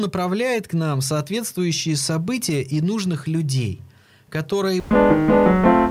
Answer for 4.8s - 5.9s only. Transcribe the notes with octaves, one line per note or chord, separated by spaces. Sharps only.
G#3 B3 D4
D#3
G#3 B3 D4
F#3
A3 C4 F4